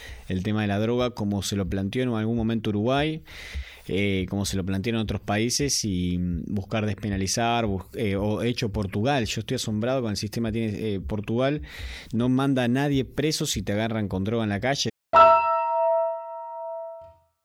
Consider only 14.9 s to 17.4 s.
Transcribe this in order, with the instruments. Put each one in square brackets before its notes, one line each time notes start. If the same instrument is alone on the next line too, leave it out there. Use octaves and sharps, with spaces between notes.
[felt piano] E5 A#5 E6